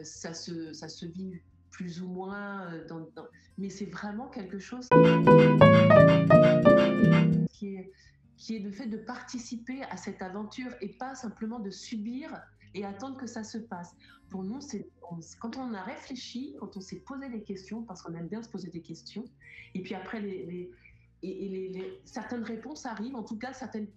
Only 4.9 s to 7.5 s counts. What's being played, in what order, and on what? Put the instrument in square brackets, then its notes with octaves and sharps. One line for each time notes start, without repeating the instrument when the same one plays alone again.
[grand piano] E3 A3 C#4 F4 [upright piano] B4
[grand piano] D#3 G#3 B3 E4 G4 [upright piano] B4
[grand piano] A2 E3 G3 [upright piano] C#5
[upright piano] D#5
[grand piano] C#3 E3 G3 [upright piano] D5
[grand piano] D3 F3 A#3 [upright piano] D#5
[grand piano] G#3 C4 F4 G#4 [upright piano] D5
[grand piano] E3 G3 A#3